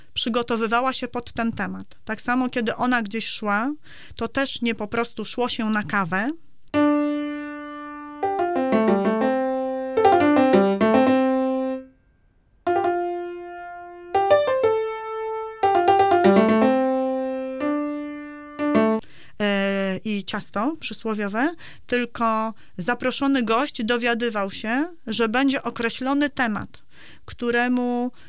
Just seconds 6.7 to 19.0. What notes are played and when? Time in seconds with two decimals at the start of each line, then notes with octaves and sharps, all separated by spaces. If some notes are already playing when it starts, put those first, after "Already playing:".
6.74 D4
8.23 G4
8.39 F4
8.56 C4
8.72 A3
8.88 G3
9.05 A3
9.21 C4
9.97 A4
10.05 G4
10.12 F4
10.20 D4
10.36 C4
10.53 G3
10.81 A3
10.94 C4
11.07 C4
12.67 F4
12.76 G4
12.84 F4
14.15 G4
14.31 D5
14.47 C5
14.63 A4
15.63 G4
15.75 F4
15.88 G4
15.99 G4
16.11 F4
16.24 G3
16.36 A3
16.49 A3
16.62 C4
17.60 D4
18.59 D4
18.75 A3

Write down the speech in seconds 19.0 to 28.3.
e, i ciasto przysłowiowe, tylko zaproszony gość dowiadywał się, że będzie określony temat, któremu